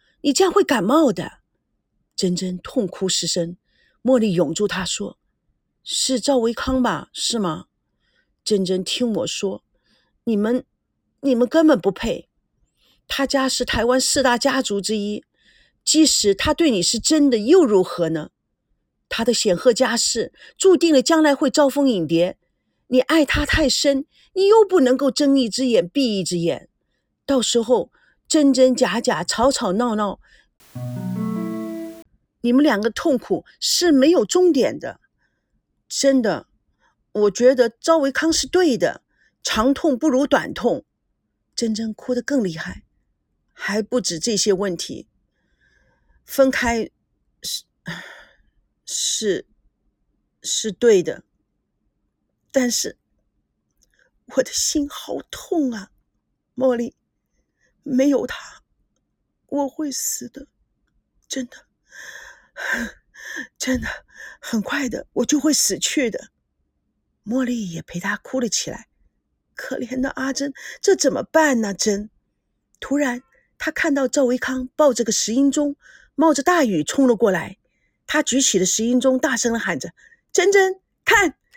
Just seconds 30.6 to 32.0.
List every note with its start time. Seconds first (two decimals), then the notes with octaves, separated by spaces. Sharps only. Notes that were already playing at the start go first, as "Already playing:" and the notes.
30.75 B2
30.96 F#3
31.16 A3
31.36 E4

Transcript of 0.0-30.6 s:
你这样会感冒的。”珍珍痛哭失声。茉莉拥住他说：“是赵维康吧？是吗？”珍珍听我说：“你们，你们根本不配。”他家是台湾四大家族之一，即使他对你是真的，又如何呢？他的显赫家世注定了将来会招蜂引蝶。你爱他太深，你又不能够睁一只眼闭一只眼，到时候真真假假、吵吵闹闹，